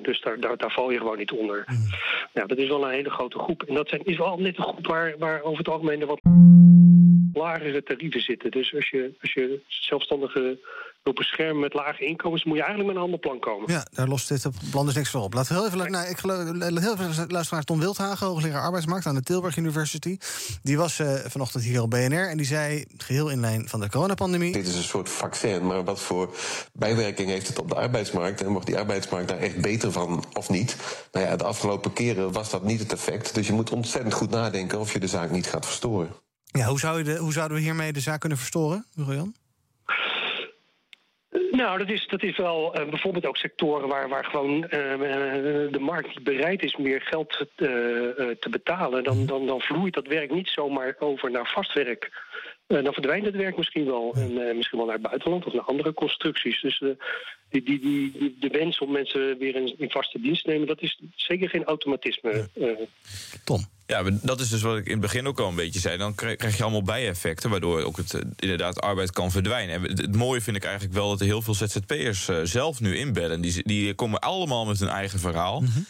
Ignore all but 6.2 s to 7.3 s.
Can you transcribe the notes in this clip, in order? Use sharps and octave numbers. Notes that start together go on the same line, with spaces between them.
F3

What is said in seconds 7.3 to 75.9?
lagere tarieven zitten. Dus als je, als je zelfstandigen wil beschermen met lage inkomens, moet je eigenlijk met een ander plan komen. Ja, daar lost dit op plan dus niks voor op. Laten we heel even, nou, ik geloof, heel even luisteren naar Tom Wildhagen, hoogleraar arbeidsmarkt aan de Tilburg University. Die was eh, vanochtend hier op BNR en die zei, geheel in lijn van de coronapandemie. Dit is een soort vaccin, maar wat voor bijwerking heeft het op de arbeidsmarkt? En wordt die arbeidsmarkt daar echt beter van of niet? Nou ja, de afgelopen keren was dat niet het effect. Dus je moet ontzettend goed nadenken of je de zaak niet gaat verstoren. Ja, hoe, zou je de, hoe zouden we hiermee de zaak kunnen verstoren, Hugo Jan? Nou, dat is, dat is wel eh, bijvoorbeeld ook sectoren waar, waar gewoon eh, eh, de markt niet bereid is meer geld te betalen. Dan, dan, dan vloeit dat werk niet zomaar over naar vast werk. Dan verdwijnt het werk misschien wel. En misschien wel naar het buitenland of naar andere constructies. Dus die, die, die, de wens om mensen weer in, in vaste dienst te nemen, dat is zeker geen automatisme. eh. Ja, dat is dus wat ik in het begin ook al een beetje zei. Dan krijg je allemaal bijeffecten, waardoor ook het, eh, inderdaad arbeid kan verdwijnen. En het, mooie vind ik eigenlijk wel dat er heel veel ZZP'ers eh, zelf nu inbellen. Die, die komen allemaal met hun eigen verhaal.